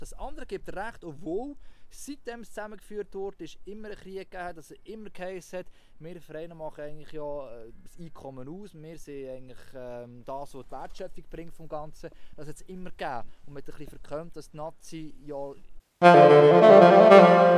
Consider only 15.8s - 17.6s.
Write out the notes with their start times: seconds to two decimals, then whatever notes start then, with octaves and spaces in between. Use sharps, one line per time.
16.02 F3
16.15 D3
16.29 D3
16.41 D3
16.52 F3
16.61 A3
16.70 G3
16.80 F3
16.91 G3
17.00 A3
17.10 G3
17.20 F3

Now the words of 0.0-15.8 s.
Das andere gibt recht, obwohl seitdem es zusammengeführt wurde, ist immer ein Krieg gegeben, hat, dass es immer geheißen hat, wir Vereine machen eigentlich ja äh, das Einkommen aus, wir sind eigentlich ähm, das, was die Wertschöpfung bringt vom Ganzen. Das hat es immer gegeben. Und man hat ein bisschen verkömmt, dass die Nazi ja